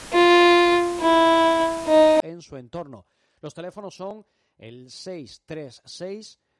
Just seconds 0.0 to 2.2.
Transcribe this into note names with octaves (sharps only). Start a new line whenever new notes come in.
F4
E4
D#4